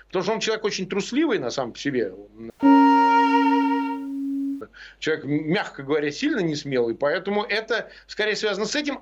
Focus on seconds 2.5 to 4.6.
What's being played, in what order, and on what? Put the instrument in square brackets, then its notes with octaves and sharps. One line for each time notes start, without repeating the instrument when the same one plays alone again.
[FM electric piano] C#4 [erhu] A#4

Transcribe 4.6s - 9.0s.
Человек, мягко говоря, сильно не смелый. Поэтому это скорее связано с этим.